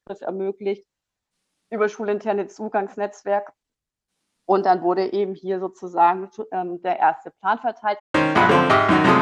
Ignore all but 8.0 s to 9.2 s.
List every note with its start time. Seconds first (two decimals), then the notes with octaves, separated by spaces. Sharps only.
8.14 D#3 C#4 D#4 C5
8.35 B1 G2 F3 G#3 F#5 B5
8.48 F#2 D3 F3 C4
8.70 G#2 G4 D#5 E5 D6 F6
8.89 F#2 D#3 D#4 F#4
9.04 F#2 C3 F3 G#3 A3 D#6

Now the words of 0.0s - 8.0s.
ermöglicht über schulinterne Zugangsnetzwerk. Und dann wurde eben hier sozusagen ähm, der erste Plan verteilt.